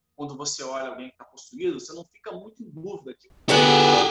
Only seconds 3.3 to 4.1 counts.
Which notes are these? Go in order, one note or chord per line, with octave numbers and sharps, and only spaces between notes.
D3 B3 G4 G#4 F#5